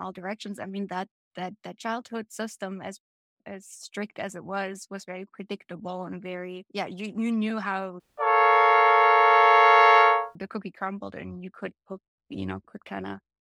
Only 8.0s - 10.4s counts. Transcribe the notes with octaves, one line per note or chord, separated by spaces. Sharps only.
A4 A#4 C#5 F5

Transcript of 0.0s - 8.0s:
all directions. I mean, that, that, that childhood system, as as strict as it was, was very predictable and very, yeah, you, you knew how